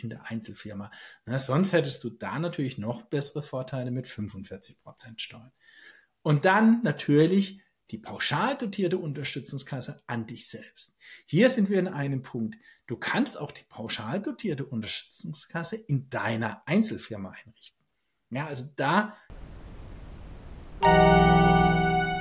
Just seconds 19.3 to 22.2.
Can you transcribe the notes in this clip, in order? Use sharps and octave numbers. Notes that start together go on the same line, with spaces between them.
B1 E3 G4 D#5 F#5 A#5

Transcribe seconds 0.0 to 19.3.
in der Einzelfirma. Ne, sonst hättest du da natürlich noch bessere Vorteile mit 45 Prozent Steuern. Und dann natürlich die pauschal dotierte Unterstützungskasse an dich selbst. Hier sind wir in einem Punkt. Du kannst auch die pauschal dotierte Unterstützungskasse in deiner Einzelfirma einrichten. Ja, also da